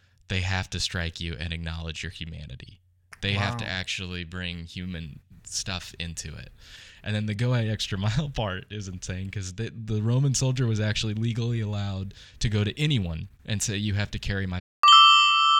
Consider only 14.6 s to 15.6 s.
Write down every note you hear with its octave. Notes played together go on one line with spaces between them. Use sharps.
D6 E6 G7